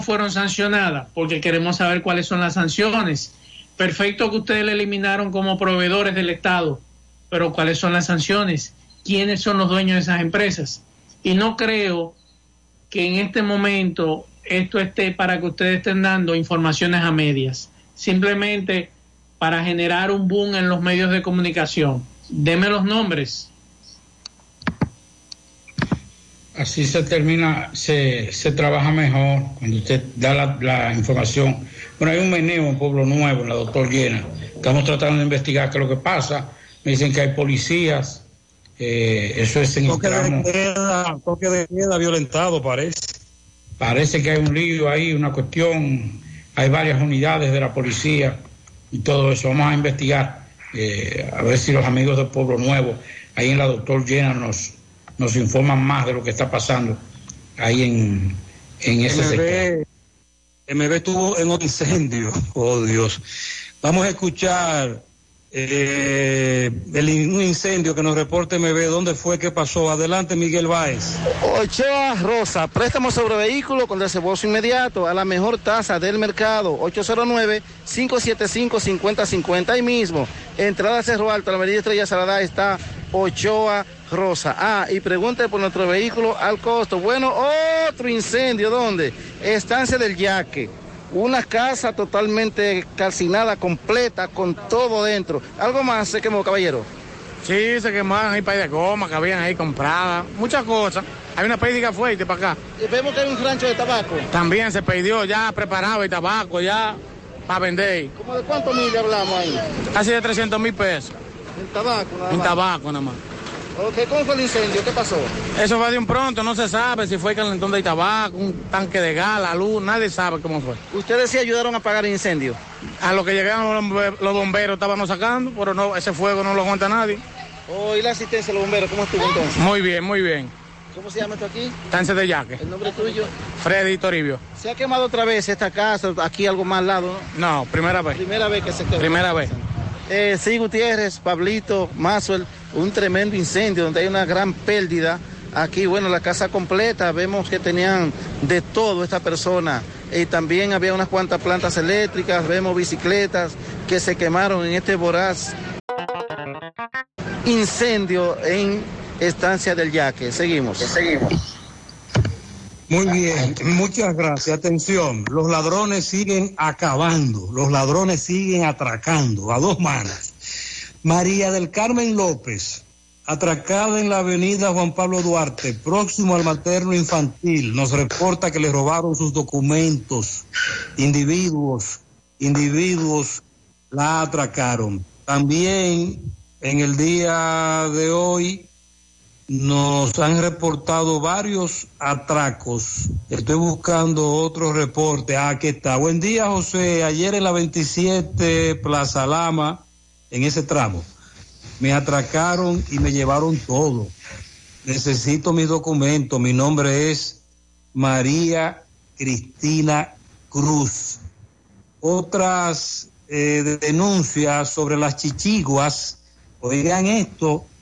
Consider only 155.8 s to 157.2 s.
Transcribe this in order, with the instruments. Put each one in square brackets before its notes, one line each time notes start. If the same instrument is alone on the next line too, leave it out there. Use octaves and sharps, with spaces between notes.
[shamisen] B3
[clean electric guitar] F3 [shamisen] C4
[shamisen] B3
[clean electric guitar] F3
[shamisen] A#3
[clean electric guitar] D#3 [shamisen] G#3
[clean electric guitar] D3
C#3
D#3
E3
A#3
C4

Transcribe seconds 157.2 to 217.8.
incendio en Estancia del Yaque. Seguimos. Seguimos. Muy bien, muchas gracias. Atención, los ladrones siguen acabando, los ladrones siguen atracando a dos manos. María del Carmen López, atracada en la avenida Juan Pablo Duarte, próximo al materno infantil, nos reporta que le robaron sus documentos. Individuos, individuos la atracaron. También en el día de hoy nos han reportado varios atracos. Estoy buscando otro reporte. Ah, aquí está. Buen día, José. Ayer en la 27 Plaza Lama, en ese tramo, me atracaron y me llevaron todo. Necesito mis documentos. Mi nombre es María Cristina Cruz. Otras eh, denuncias sobre las chichiguas. Oigan esto.